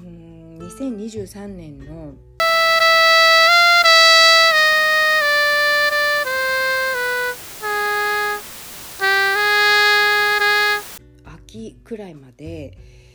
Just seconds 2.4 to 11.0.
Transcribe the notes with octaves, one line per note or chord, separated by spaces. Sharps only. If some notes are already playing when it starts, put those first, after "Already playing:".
Already playing: E5
E5
F5
E5
D#5
D5
D5
C5
B4
G#4
G4
G#4
G#4